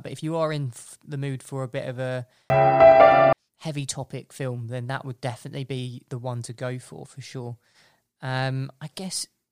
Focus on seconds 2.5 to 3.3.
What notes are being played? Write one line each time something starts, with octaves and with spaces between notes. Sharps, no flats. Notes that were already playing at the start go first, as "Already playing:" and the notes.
Already playing: C#2 C#3 E5 G5
E5 G5
D5 F5